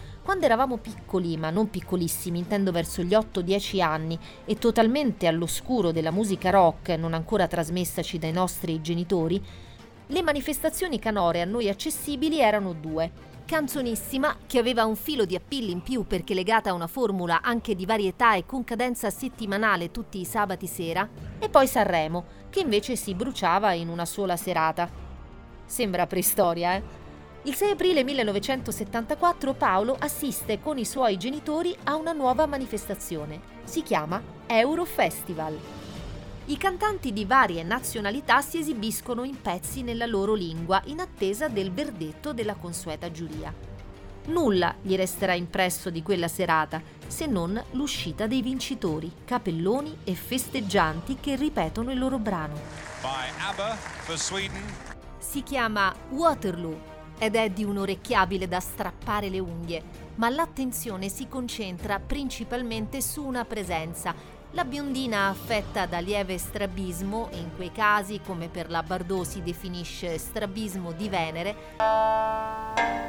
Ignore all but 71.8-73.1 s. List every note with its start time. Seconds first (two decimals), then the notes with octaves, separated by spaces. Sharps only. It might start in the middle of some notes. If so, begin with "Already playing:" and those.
Already playing: D3 A3
72.77 D3 G3 A#3